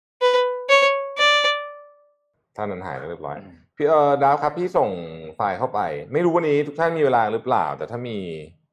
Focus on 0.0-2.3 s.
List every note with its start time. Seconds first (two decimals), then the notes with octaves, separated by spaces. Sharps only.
0.22 B4
0.70 C#5
1.18 D5